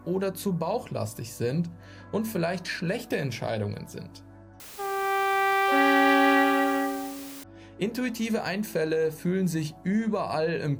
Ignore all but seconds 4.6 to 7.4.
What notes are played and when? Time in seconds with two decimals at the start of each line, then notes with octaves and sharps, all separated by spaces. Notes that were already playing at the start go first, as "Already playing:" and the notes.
4.80 G4
5.71 C#4